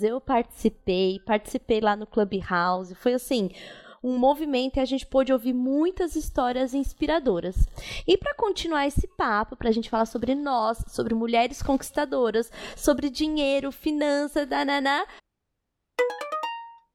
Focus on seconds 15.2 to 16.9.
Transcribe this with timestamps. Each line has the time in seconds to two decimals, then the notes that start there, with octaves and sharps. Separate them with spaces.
15.99 B4
16.10 G#5
16.21 D5
16.32 D#5
16.43 A#5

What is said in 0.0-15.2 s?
Eu participei, participei lá no Clubhouse, foi assim um movimento e a gente pôde ouvir muitas histórias inspiradoras. E para continuar esse papo, para a gente falar sobre nós, sobre mulheres conquistadoras, sobre dinheiro, finanças, dananá,